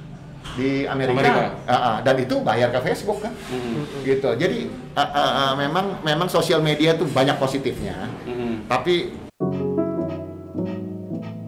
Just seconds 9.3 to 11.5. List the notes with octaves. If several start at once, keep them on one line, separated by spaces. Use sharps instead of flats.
F#2 C#3 F#3 F#4
G#4
E4
F#2 D#3 F#3 E4
G#2 F#3
A2 E3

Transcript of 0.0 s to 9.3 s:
di Amerika, Amerika. Ah, ah, dan itu bayar ke Facebook kan Mm-mm. gitu jadi ah, ah, ah, memang memang sosial media itu banyak positifnya Mm-mm. tapi